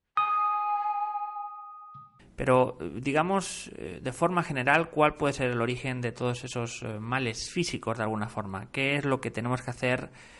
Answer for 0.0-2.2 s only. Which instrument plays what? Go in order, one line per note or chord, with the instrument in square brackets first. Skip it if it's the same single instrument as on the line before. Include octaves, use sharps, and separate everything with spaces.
[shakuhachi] G#5 [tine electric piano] D#6